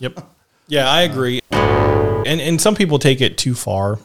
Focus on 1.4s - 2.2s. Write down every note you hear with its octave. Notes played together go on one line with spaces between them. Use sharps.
G1 D2 A2 G#3 B3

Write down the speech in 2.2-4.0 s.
And and some people take it too far.